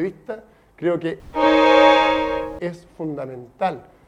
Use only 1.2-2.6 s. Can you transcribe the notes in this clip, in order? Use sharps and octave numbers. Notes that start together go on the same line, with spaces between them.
D#4 A#4 C5 C#5 G#5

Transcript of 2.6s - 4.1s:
es fundamental